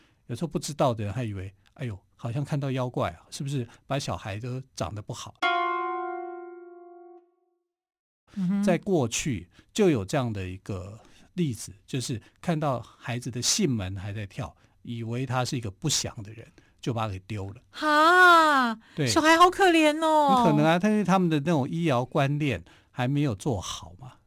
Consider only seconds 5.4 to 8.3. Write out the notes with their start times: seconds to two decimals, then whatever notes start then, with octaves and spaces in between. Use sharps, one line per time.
5.42 F4 F#4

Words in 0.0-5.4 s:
有时候不知道的人还以为，哎呦，好像看到妖怪啊，是不是把小孩都长得不好？